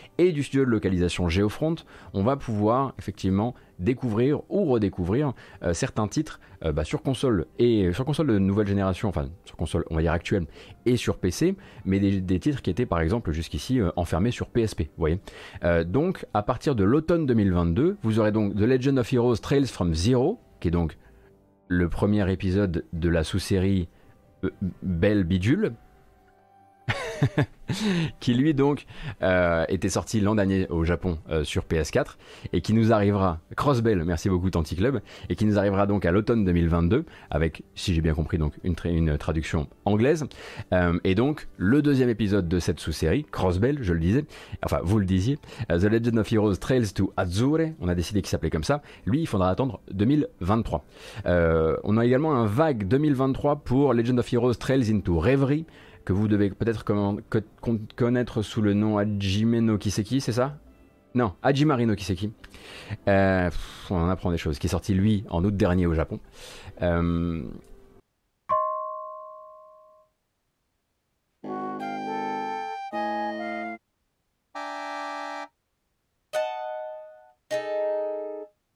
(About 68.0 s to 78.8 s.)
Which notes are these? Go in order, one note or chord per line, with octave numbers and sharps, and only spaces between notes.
D#5 C6 C#6
G#1 F#4
F5 G5
A4
A2 D#5 G#5
F5
D4 E5 G5 G#5 A#5 D6
D#5 F#5 A5
D#4 G#4 A4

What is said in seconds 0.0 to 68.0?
et du studio de localisation Geofront, on va pouvoir effectivement découvrir ou redécouvrir euh, certains titres euh, bah, sur console et sur console de nouvelle génération, enfin sur console on va dire actuelle et sur PC, mais des, titres qui étaient par exemple jusqu'ici euh, enfermés sur PSP. Voyez. donc à partir de l'automne 2022, vous aurez donc The Legend of Heroes Trails from Zero, qui est donc le premier épisode de la sous-série Belle Bidule, qui lui donc euh, était sorti l'an dernier au Japon euh, sur PS4 et qui nous arrivera, Crossbell, merci beaucoup Tanti Club, et qui nous arrivera donc à l'automne 2022 avec, si j'ai bien compris, donc une, une traduction anglaise. Euh, et donc le deuxième épisode de cette sous-série, Crossbell, je le disais, enfin vous le disiez, The Legend of Heroes Trails to Azure, on a décidé qu'il s'appelait comme ça, lui il faudra attendre 2023. on a également un vague 2023 pour Legend of Heroes Trails into Reverie, que vous devez peut-être connaître sous le nom Hajime no Kiseki, c'est ça? Non, Hajimari no Kiseki. Euh, on en apprend des choses. Qui est sorti lui en août dernier au Japon. Euh,